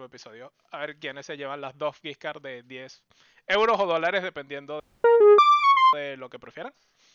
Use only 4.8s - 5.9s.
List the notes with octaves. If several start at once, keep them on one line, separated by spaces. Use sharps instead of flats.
A#4
G#4
D6
C#6
C6